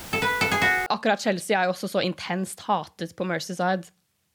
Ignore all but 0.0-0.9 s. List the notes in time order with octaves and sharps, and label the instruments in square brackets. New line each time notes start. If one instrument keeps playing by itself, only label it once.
[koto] A4
B4
A4
G#4
F#4